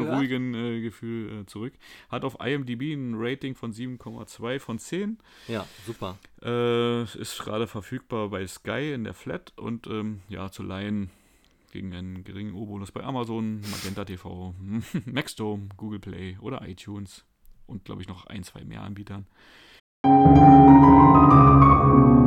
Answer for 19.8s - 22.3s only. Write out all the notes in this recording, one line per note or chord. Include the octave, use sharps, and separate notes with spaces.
C#3 G5
D2
G5
C#3
C#3 A#5
D2 B5
C6
D2
D#6
C#2 D6
D#6
C#2 D6
C#6
C#2
B2